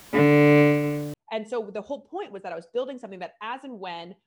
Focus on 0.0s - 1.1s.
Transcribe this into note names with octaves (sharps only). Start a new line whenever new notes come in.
D3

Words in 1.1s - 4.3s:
and so the whole point was that I was building something that as and when